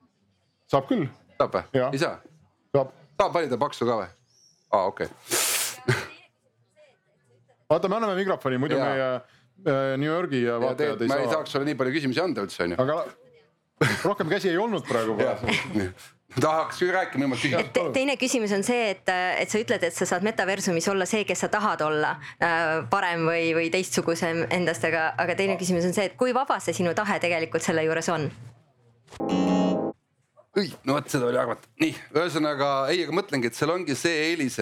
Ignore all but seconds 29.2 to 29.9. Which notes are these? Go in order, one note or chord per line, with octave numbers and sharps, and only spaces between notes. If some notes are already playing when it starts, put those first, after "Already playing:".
Already playing: A2 E3 G#3 C4 D#4
F#2
F#2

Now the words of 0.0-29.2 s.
saab küll. saab või? ei saa? saab. saab valida paksu ka või? aa, okei okay vaata, me anname mikrofoni, muidu ja. meie äh, New Yorgi vaatajad ei saa. ma ei saaks sulle nii palju küsimusi anda üldse on ju. aga rohkem käsi ei olnud praegu tahaks küll rääkima, küsima Te,. teine küsimus on see, et, et sa ütled, et sa saad metaversumis olla see, kes sa tahad olla äh,. parem või, või teistsugusem endast, aga, aga teine küsimus on see, et kui vaba see sinu tahe tegelikult selle juures on?